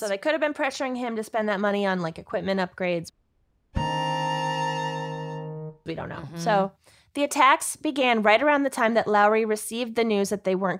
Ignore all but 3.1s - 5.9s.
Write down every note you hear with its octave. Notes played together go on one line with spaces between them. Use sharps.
D3 D#3 C4 A5 A#5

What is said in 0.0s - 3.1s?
So they could have been pressuring him to spend that money on like equipment upgrades.